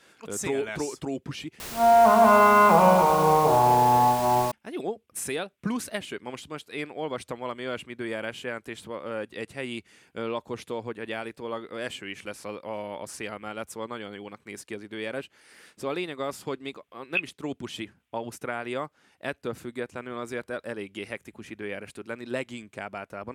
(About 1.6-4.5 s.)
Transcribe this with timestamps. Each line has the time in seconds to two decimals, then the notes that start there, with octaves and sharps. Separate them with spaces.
1.72 A#3
2.07 G#3
2.17 A#3
2.26 G#3
2.71 E3
2.78 F#3
3.02 D#3
3.24 D#3
3.48 B2
4.18 B2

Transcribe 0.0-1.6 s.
szél lesz. trópusi.